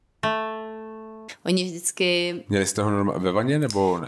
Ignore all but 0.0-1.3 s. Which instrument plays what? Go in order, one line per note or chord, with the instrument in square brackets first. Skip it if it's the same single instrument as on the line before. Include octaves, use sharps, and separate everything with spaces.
[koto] A3